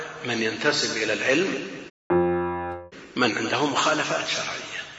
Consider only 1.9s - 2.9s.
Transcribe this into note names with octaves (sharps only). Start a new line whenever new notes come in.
F2